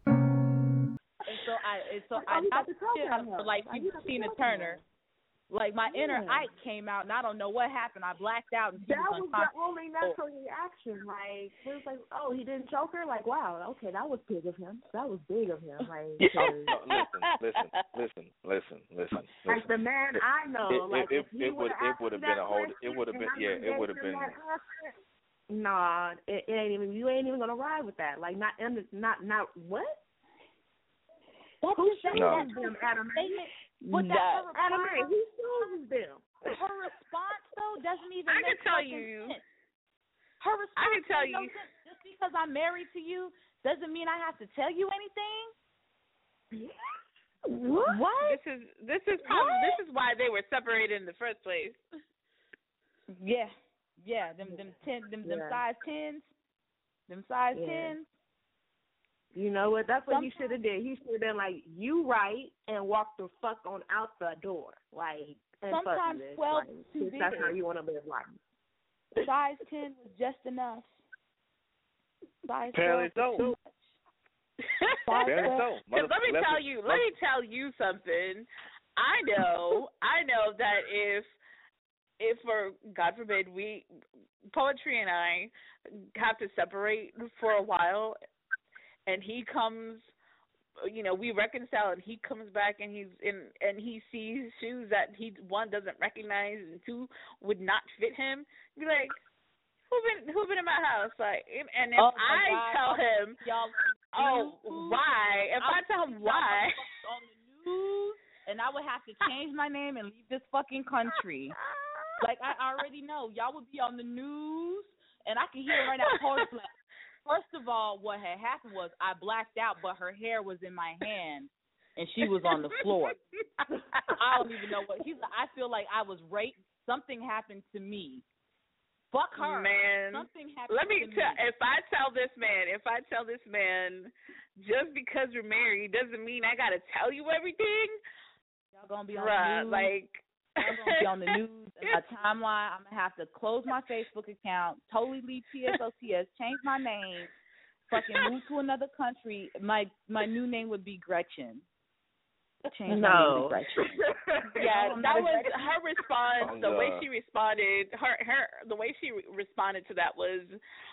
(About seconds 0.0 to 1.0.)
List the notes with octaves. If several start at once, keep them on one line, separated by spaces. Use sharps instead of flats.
C3 A#3 B3 C#4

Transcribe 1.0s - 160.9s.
and so I, and so Like, I you got got the to talk shit about for like Like, you people got to Tina talk Turner. Like my inner Ike came out, and I don't know what happened. I blacked out, and that was was the only natural reaction. Like it was like, oh, he didn't choke her. Like wow, okay, that was big of him. That was big of him. Like, 'cause- no, listen, listen, listen, listen, listen. like the man I know. It- like it- if he it would- it would've been a whole- it would've been- yeah, it would've been- that Nah, it, it ain't even. You ain't even gonna ride with that. Like not, under- not, not what? That's Who the thing. No. That's chooses them, Adam? statement. But No. that her Adam, response, who chooses them? her response though doesn't even I make can tell fucking you- sense. Her response I can tell makes no you- sense. Just because I'm married to you doesn't mean I have to tell you anything. What? What? This is this is probably this is why they were separated in the first place. Yeah, yeah. Them them ten them them size tens, them size Yeah. tens. You know what? That's what he should have did. He should have been like, "You right," and walked the fuck on out the door. Like, and fuck Sometimes this. 12 like, is too if That's how you want to live life. Size ten was just enough. Size Apparently twelve was so. too Apparently so. Because let me Mother- tell listen, you, let me tell you something. I know, I know that if, if for God forbid we, poetry and I, have to separate for a while, and he comes, you know, we reconcile, and he comes back, and he's in, and he sees shoes that he one doesn't recognize, and two would not fit him. Be like, who been who been in my house? Like, and, and if Oh I God. tell him. y'all. Oh, Ooh. why? If I tell him why, on the news, and I would have to change my name and leave this fucking country. Like I already know, y'all would be on the news, and I can hear it right now. Black. First of all, what had happened was I blacked out, but her hair was in my hand, and she was on the floor. I don't even know what. He's. I feel like I was raped. Something happened to me. Fuck her. Man, Something happened let me to tell. me. If I tell this man, if I tell this man, just because we're married doesn't mean I gotta tell you everything. Y'all gonna be on Bruh, the news. like. I'm gonna be on the news and my timeline. I'm gonna have to close my Facebook account, totally leave TSOTS, change my name, fucking moved to another country, my my new name would be Gretchen. Change my No. name to Gretchen. yeah, I'm that was Gretchen. her response. Oh, the way she responded, her her the way she re- responded to that was,